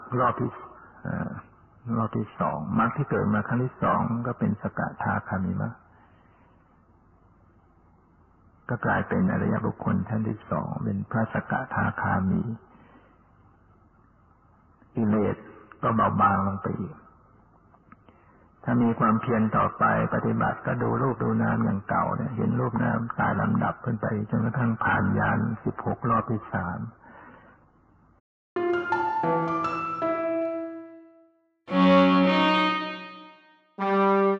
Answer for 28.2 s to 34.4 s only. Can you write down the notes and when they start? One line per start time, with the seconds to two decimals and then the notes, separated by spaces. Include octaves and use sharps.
28.56 F4
28.73 F6
28.92 A5
29.23 E3
29.48 D6
29.64 E6
30.02 E4
31.70 F#3 C#4
32.25 D#4
33.80 G3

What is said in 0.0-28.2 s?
รอบที่รอบที่สองมรรคที่เกิดมาครั้งที่สองก็เป็นสกทาคามิมรรคก็กลายเป็นอริยบุคคลท่านที่สองเป็นพระสกทาคามีกิเลสก็เบาบางลงไปอีกถ้ามีความเพียรต่อไปปฏิบัติก็ดูรูปดูนามอย่างเก่าเนี่ย เห็นรูปนามตายลำดับขึ้นไปจนกระทั่งผ่านยานสิบหกรอบที่สาม